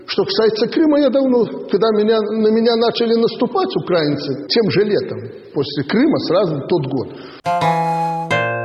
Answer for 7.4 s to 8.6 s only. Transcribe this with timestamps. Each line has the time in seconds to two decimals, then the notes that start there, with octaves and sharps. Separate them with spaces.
7.46 F3 F5
7.61 E3 G#5
8.31 A#2 C5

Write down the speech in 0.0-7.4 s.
Что касается Крыма, я давно, когда меня, на меня начали наступать украинцы, тем же летом, после Крыма, сразу тот год,